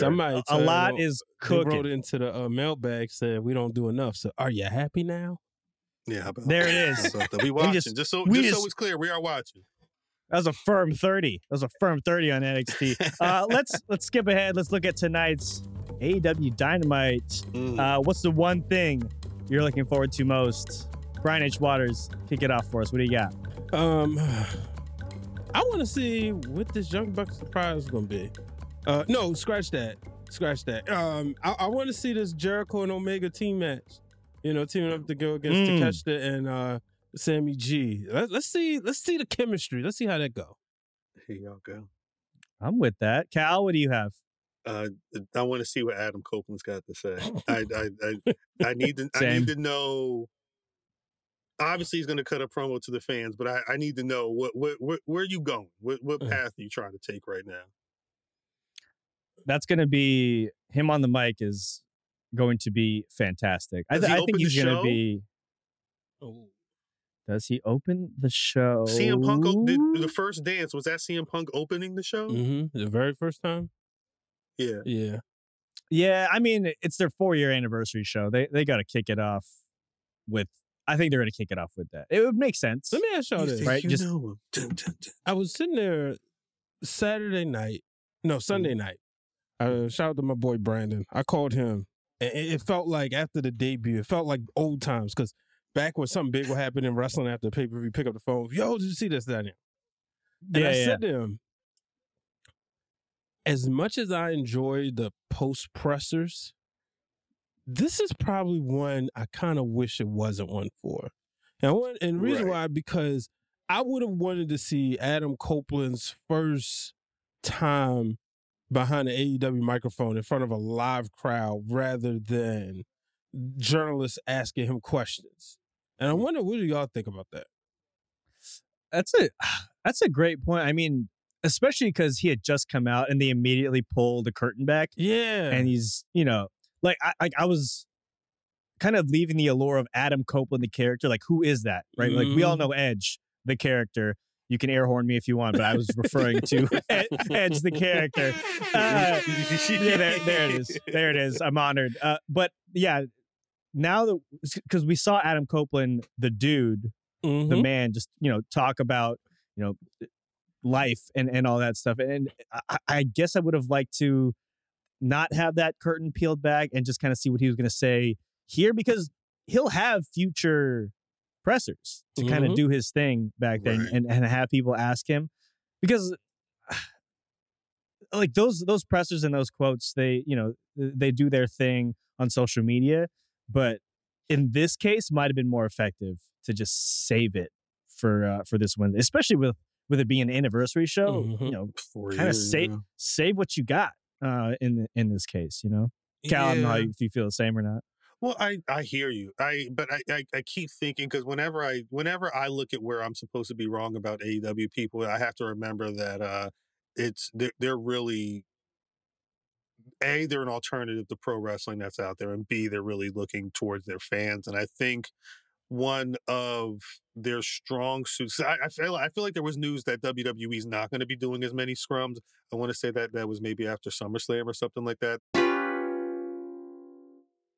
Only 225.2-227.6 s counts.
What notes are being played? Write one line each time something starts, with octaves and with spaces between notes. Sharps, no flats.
C#4 F4 G4 B4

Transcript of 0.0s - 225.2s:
somebody A, a told- lot is They wrote cooking. into the uh, mailbag said we don't do enough. So are you happy now? Yeah, how about There it is. that? is. How about? We watching. just- just, so we just, so it's clear, we are watching. That was a firm thirty. That was a firm thirty on NXT. Uh, let's let's skip ahead. Let's look at tonight's AEW Dynamite. Mm. Uh, what's the one thing you're looking forward to most? Brian H. Waters, kick it off for us. What do you got? Um, I want to see what this Young Buck surprise is going to be. Uh, no, scratch that. Scratch that. Um, I, I want to see this Jericho and Omega team match. You know, teaming up to go against Mm. Takeshita and uh, Sammy G. Let, let's see. Let's see the chemistry. Let's see how that go. Here y'all go. I'm with that. Khal, what do you have? Uh, I want to see what Adam Copeland's got to say. I, I, I, I need to. I need to know. Obviously, he's going to cut a promo to the fans, but I, I need to know what, what, what, where are you going? What, what Mm. path are you trying to take right now? That's going to be him on the mic is going to be fantastic. I, th- he I think he's going to be. Oh. Does he open the show? CM Punk o- did the first dance. Was that CM Punk opening the show? Mm-hmm. The very first time. Yeah. Yeah. Yeah, I mean it's their four year anniversary show. They they got to kick it off with. I think they're going to kick it off with that. It would make sense. Let me ask y'all You this. right, you just- know him. Dun, dun, dun. I was sitting there Saturday night, no Sunday night. Uh, shout out to my boy Brandon. I called him, and it, it felt like after the debut, it felt like old times because back when something big would happen in wrestling after pay per view, pick up the phone. Yo, did you see this? That and Yeah, I yeah. said to him, as much as I enjoy the post pressers, this is probably one I kind of wish it wasn't one for. And one and the reason Right. why because I would have wanted to see Adam Copeland's first time behind the AEW microphone in front of a live crowd rather than journalists asking him questions. And I mm. wonder what do y'all think about that? That's a that's a great point. I mean, especially because he had just come out and they immediately pulled the curtain back. Yeah, and he's you know like I like I was kind of leaving the allure of Adam Copeland the character. Like who is that? Right? Like we all Mhm. know Edge the character. You can air horn me if you want, but I was referring to Ed- Edge the character. Uh, yeah, there, there it is. There it is. I'm honored. Uh, but yeah, now that because we saw Adam Copeland, the dude, the Mhm. man, just you know talk about you know life and and all that stuff, and I, I guess I would have liked to not have that curtain peeled back and just kind of see what he was going to say here because he'll have future pressers to kind of do his thing back then Right. and, and have people ask him because like those those pressers and those quotes they you know they do their thing on social media but in this case might have been more effective to just save it for uh, for this one especially with with it being an anniversary show Mhm. you know kind of save now. save what you got uh in in this case you know? Khal i don't know how you, if you feel the same or not. Well, I I hear you. I but I I, I keep thinking because whenever I whenever I look at where I'm supposed to be wrong about AEW people, I have to remember that uh it's they're, they're really a they're an alternative to pro wrestling that's out there, and b they're really looking towards their fans, and I think one of their strong suits. I, I feel I feel like there was news that WWE's not going to be doing as many scrums. I want to say that that was maybe after SummerSlam or something like that.